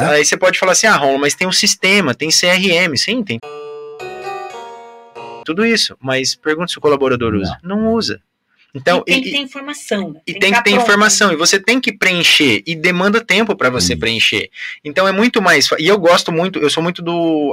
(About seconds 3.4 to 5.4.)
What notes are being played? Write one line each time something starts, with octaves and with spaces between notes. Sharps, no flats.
D3
C#2 F#4 D#5
F#4 G4 D#5
A#3 C#5
A#2 C#3